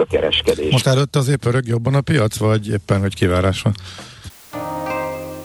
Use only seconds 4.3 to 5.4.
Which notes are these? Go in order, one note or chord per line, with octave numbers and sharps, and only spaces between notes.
F2 D#3 D4 D#4
G4 C5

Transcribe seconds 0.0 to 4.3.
a kereskedés. Most előtt azért pörög jobban a piac, vagy éppen, hogy kivárás van?